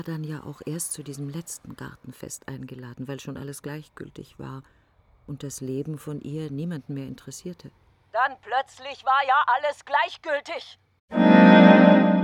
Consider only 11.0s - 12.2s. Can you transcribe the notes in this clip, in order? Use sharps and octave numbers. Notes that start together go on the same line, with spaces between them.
F#3 G#3 A#3 C4 D4 D#4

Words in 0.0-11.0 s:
dann ja auch erst zu diesem letzten Gartenfest eingeladen, weil schon alles gleichgültig war und das Leben von ihr niemanden mehr interessierte. Dann plötzlich war ja alles gleichgültig.